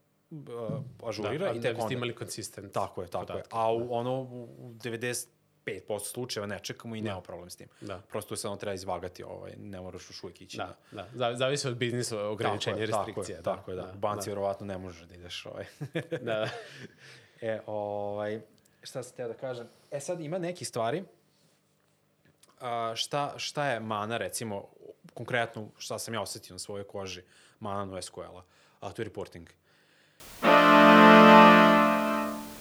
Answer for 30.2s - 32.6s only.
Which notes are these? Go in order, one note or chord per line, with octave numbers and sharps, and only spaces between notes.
F3 A3 D4 C5 D#5 E5